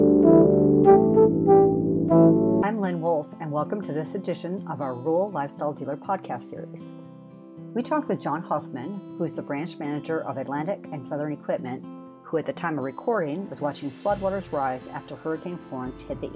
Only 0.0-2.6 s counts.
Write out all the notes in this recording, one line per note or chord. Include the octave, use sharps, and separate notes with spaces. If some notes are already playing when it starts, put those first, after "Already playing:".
Already playing: D2 D3 G3
E3 E4
A1 G2 E3 G3 A3 G4
A3 A4
G3 G4
A1 A2 E3 F#3 A3 E4